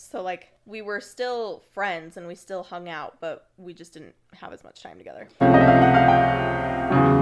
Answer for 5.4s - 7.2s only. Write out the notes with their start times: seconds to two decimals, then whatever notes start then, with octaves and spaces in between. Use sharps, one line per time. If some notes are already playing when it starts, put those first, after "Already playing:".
Already playing: C#2 C3 F3 A3 C#4 F5
5.54 D#5
5.61 E5
5.67 F5
5.81 F#5
5.94 F5
6.08 G5
6.90 E2 C#3 F#3